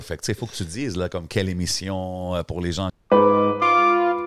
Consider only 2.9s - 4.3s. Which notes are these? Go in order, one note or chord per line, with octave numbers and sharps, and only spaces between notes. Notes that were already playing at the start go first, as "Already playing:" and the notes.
G#2 B4 D6
F4 D6